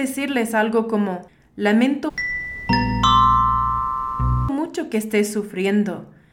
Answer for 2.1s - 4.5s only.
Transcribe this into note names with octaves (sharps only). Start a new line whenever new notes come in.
B6
A#1 G3 B3 A#5 A6
C6 D6 E6
B1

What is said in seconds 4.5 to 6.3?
mucho que estés sufriendo,